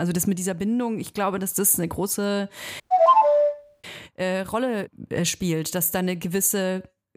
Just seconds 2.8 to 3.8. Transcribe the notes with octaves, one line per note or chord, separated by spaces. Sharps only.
F#5
E5
C6
A5
D5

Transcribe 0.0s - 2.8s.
Also das mit dieser Bindung, ich glaube, dass das eine große